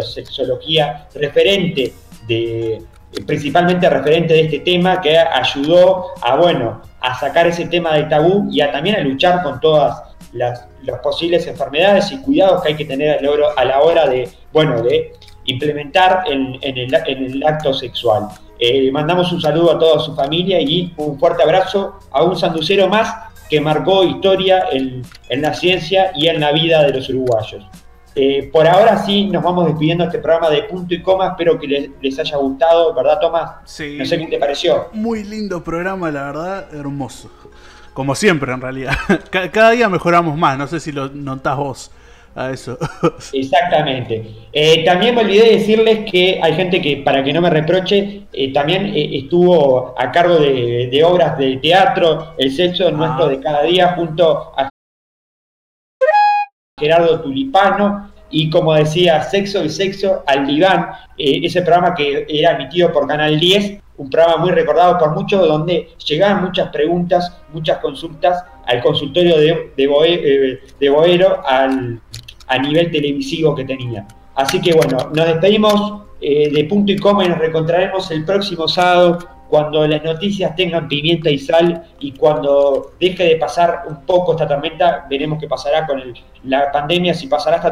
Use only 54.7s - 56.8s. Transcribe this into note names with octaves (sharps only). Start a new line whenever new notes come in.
C5
D#5
G#5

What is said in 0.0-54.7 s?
sexología, referente de, principalmente referente de este tema, que ayudó a, bueno, a sacar ese tema de tabú y a también a luchar con todas las, posibles enfermedades y cuidados que hay que tener a la hora de, bueno, de implementar en, el, acto sexual. Eh, mandamos un saludo a toda su familia y un fuerte abrazo a un sanducero más que marcó historia en la ciencia y en la vida de los uruguayos. Eh, por ahora sí, nos vamos despidiendo este programa de punto y coma. Espero que les, haya gustado, ¿verdad, Tomás? Sí. No sé qué te pareció. Muy lindo programa, la verdad, hermoso. Como siempre, en realidad. Cada día mejoramos más. No sé si lo notás vos a eso. Exactamente. Eh, también me olvidé decirles que hay gente que, para que no me reproche, eh, también estuvo a cargo de, obras de teatro, El sexo nuestro ah. de cada día, junto a